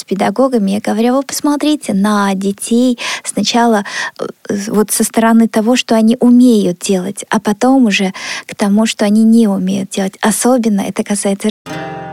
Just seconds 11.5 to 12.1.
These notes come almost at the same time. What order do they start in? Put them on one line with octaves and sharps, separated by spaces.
F2 D#3 C3